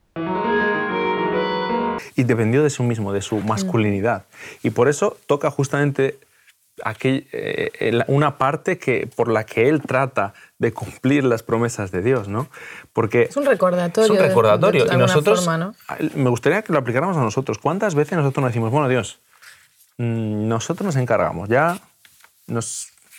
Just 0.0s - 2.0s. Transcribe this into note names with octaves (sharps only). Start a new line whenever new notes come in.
E3
F#3
G#3
A#3 G#4
G#3
D#3
F#3 A#4
F#3
E3
G#3
F#3 B4
A#3
G#3